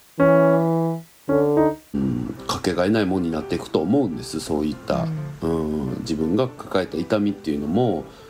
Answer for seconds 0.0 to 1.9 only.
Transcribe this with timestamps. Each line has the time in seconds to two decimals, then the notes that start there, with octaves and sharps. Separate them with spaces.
0.19 E3 C#4
1.29 D3 C#4
1.57 D#4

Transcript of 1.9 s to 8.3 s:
けがえないものになっていくと思うんです。そういった、うん、自分が抱えた痛みっていうのも